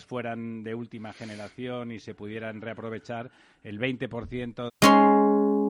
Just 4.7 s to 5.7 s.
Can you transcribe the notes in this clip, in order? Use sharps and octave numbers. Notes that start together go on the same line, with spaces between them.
G#3 C#4 C6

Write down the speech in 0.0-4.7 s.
fueran de última generación y se pudieran reaprovechar, el 20%